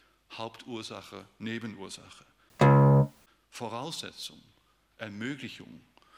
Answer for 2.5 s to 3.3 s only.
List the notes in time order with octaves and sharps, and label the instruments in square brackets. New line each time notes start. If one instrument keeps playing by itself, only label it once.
[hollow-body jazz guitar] C#2